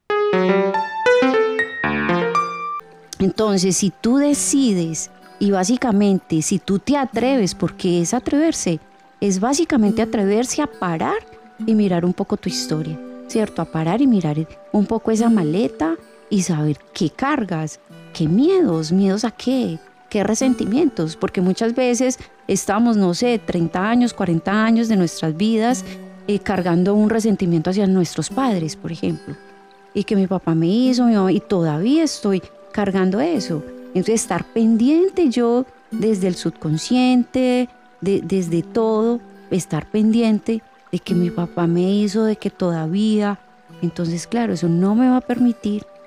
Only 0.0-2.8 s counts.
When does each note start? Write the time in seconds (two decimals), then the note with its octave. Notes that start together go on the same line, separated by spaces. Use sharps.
0.10 G#4
0.33 F#3
0.49 G3
0.74 A5
1.06 B4
1.22 C4
1.34 A4
1.59 A#6
1.83 D2
2.09 F3
2.21 A#4
2.35 D6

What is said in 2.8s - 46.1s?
Entonces, si tú decides y básicamente, si tú te atreves, porque es atreverse, es básicamente atreverse a parar y mirar un poco tu historia, ¿cierto? A parar y mirar un poco esa maleta y saber qué cargas, qué miedos, miedos a qué, qué resentimientos, porque muchas veces estamos, no sé, 30 años, 40 años de nuestras vidas eh, cargando un resentimiento hacia nuestros padres, por ejemplo, y que mi papá me hizo, mi mamá, y todavía estoy cargando eso. Entonces estar pendiente yo desde el subconsciente, desde todo, estar pendiente de que mi papá me hizo, de que todavía. Entonces, claro, eso no me va a permitir